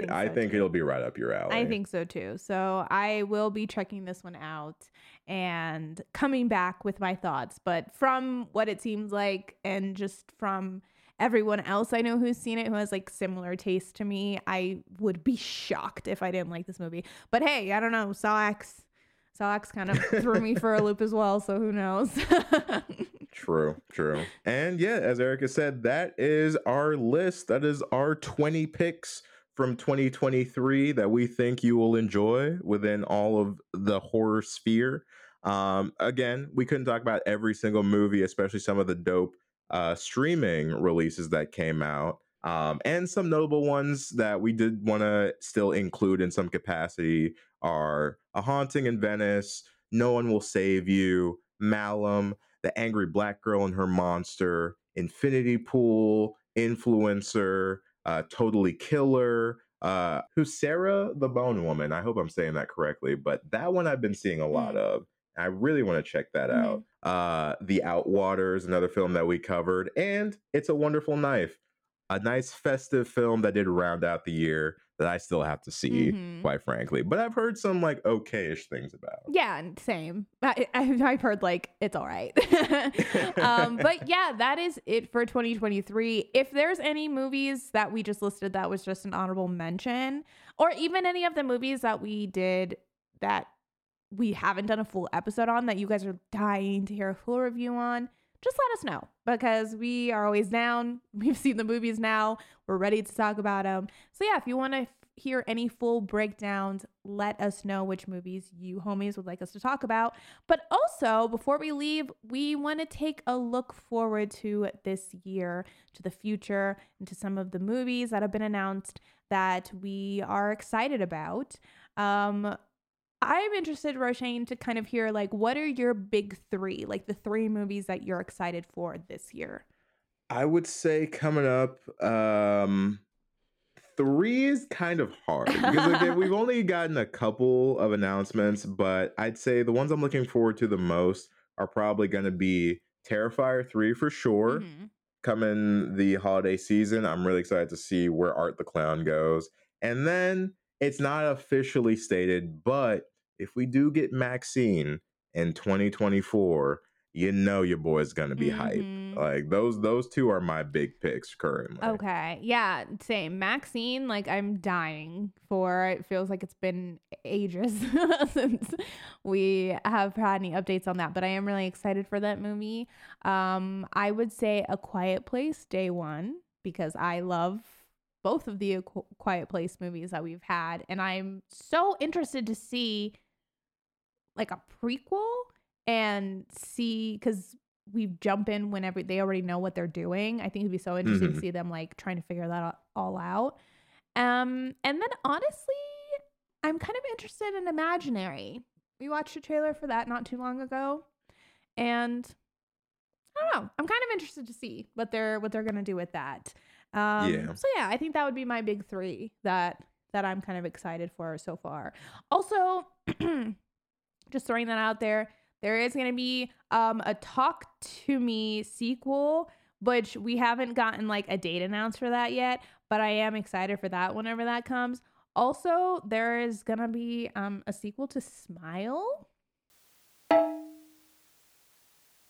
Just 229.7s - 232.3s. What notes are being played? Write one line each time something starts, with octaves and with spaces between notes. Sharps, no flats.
D#4 E5 G#5